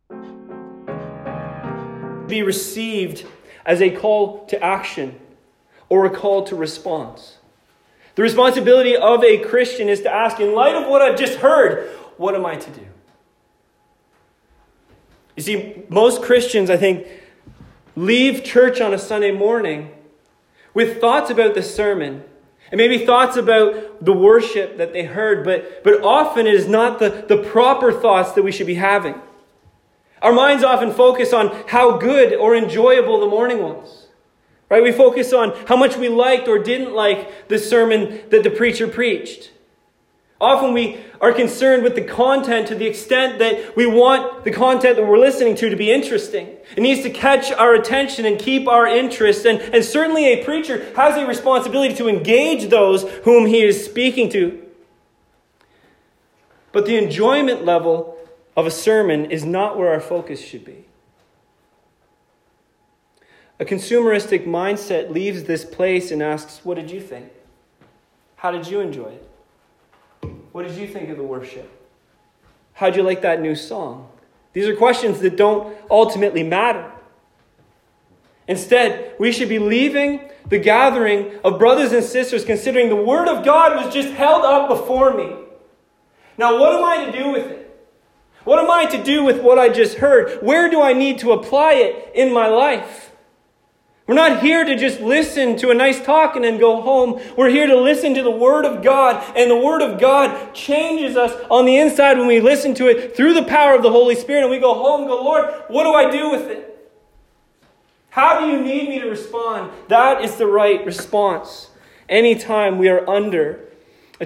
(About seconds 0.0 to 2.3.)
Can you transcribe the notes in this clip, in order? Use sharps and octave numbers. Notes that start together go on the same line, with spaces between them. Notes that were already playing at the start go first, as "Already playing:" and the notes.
F#3 A3 C4
F#3 A3 C4
D#2 C#3 E3 G#3 C#4
D#2 C#3 E3 G#3 C#4
C3 E3 G3 A#3
C3 E3 G3 A#3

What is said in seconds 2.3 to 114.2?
be received as a call to action or a call to response. The responsibility of a Christian is to ask, in light of what I've just heard, what am I to do? You see, most Christians, I think, leave church on a Sunday morning with thoughts about the sermon and maybe thoughts about the worship that they heard, but, but often it is not the, the proper thoughts that we should be having. Our minds often focus on how good or enjoyable the morning was. Right? We focus on how much we liked or didn't like the sermon that the preacher preached. Often we are concerned with the content to the extent that we want the content that we're listening to to be interesting. It needs to catch our attention and keep our interest. And, and certainly a preacher has a responsibility to engage those whom he is speaking to. But the enjoyment level of a sermon is not where our focus should be. A consumeristic mindset leaves this place and asks, What did you think? How did you enjoy it? What did you think of the worship? How'd you like that new song? These are questions that don't ultimately matter. Instead, we should be leaving the gathering of brothers and sisters considering the Word of God was just held up before me. Now, what am I to do with it? What am I to do with what I just heard? Where do I need to apply it in my life? We're not here to just listen to a nice talk and then go home. We're here to listen to the Word of God, and the Word of God changes us on the inside when we listen to it through the power of the Holy Spirit, and we go home and go, Lord, what do I do with it? How do you need me to respond? That is the right response. Anytime we are under a